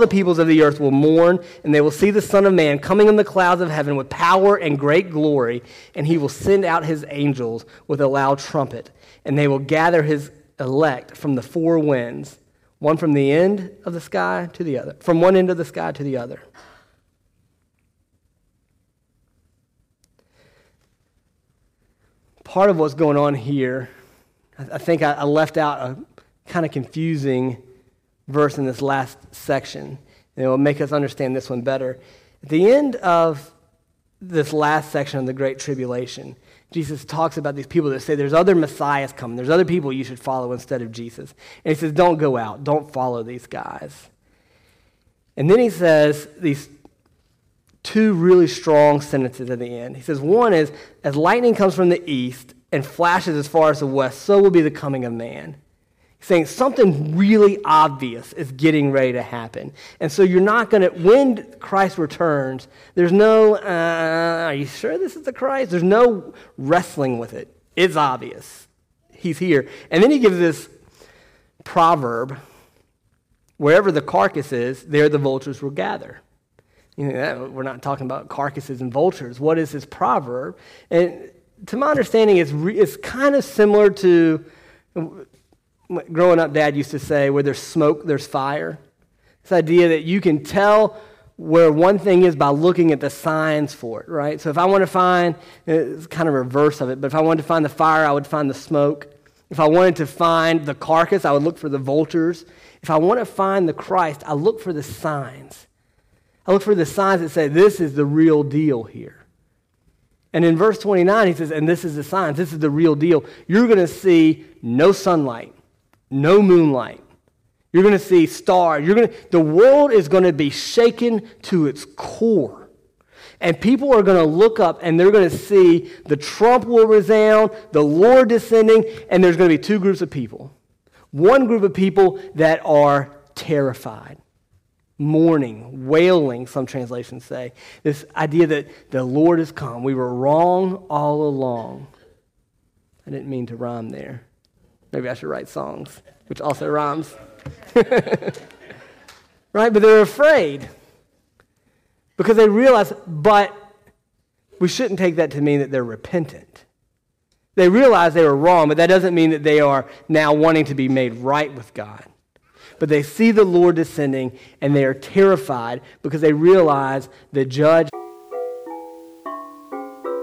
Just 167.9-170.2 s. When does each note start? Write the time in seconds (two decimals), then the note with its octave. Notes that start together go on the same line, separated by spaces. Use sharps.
167.93 F4 G#4 F#5
168.31 G#4 B4 F5 F#5
168.66 E4 G#5
169.26 D4 F#4 E5 C6 C#6
169.72 C#4 F#4 G#4 C5 G5
170.04 F4 F#4 G#4 B4 C#5 E6